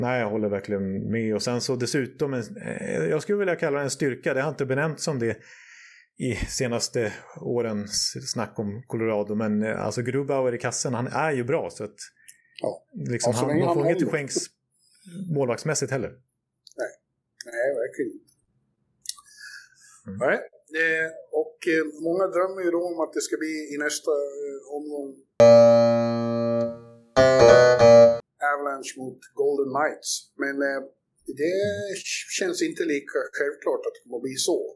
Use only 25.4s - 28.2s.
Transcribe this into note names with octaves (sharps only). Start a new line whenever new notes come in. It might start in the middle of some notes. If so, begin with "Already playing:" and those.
Already playing: A#2
C3
A#2
B2
A#2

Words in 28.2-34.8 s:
Avalanche mot Golden Knights. Men det känns inte lika självklart att det kommer att bli så.